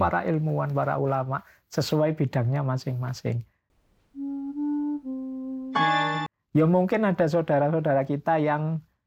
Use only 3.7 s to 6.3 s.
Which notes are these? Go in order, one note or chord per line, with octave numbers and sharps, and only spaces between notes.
C#4
D4
C4
D#3 D4 G#5 C#6 F#6 A6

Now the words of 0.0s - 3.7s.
para ilmuwan, para ulama sesuai bidangnya masing-masing.